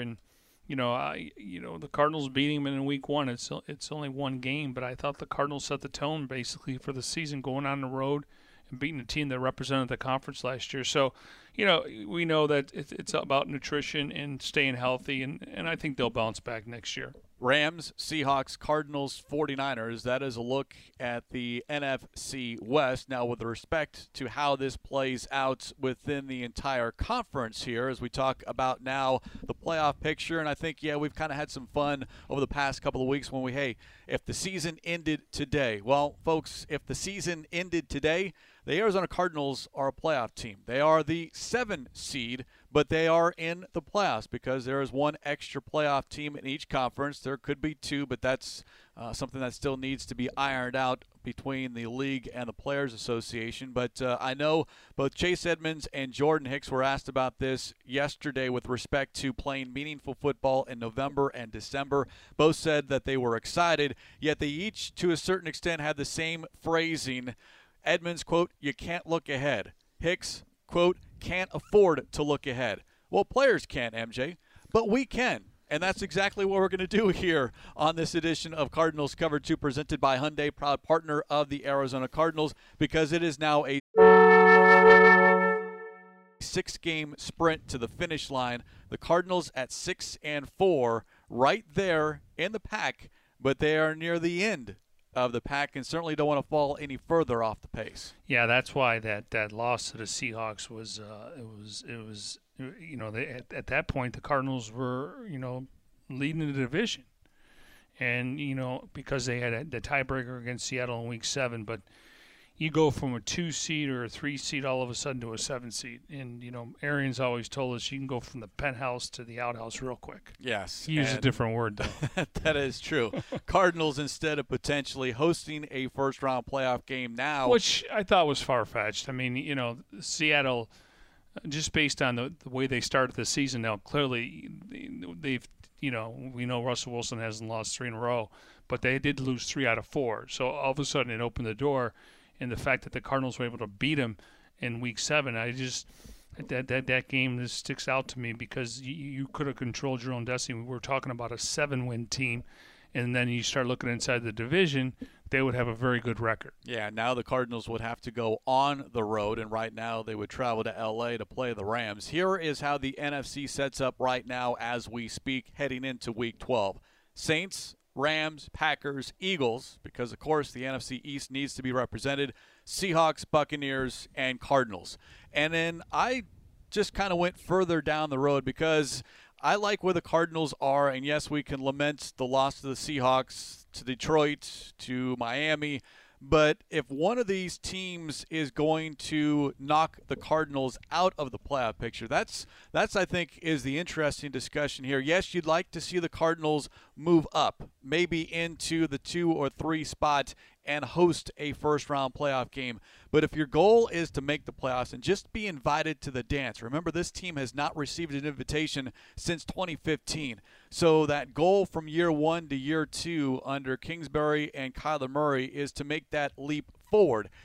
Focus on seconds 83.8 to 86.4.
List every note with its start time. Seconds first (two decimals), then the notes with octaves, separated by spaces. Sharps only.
83.97 F#3 A4